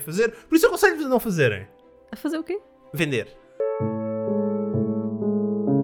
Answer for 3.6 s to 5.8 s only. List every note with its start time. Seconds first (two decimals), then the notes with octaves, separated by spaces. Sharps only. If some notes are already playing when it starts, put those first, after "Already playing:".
Already playing: A4 C#5
3.80 A2
4.27 G#3
4.73 A2
5.21 G#3
5.67 C#3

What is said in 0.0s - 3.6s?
fazer. Por isso eu aconselho-vos a não fazerem. A fazer o quê? vender.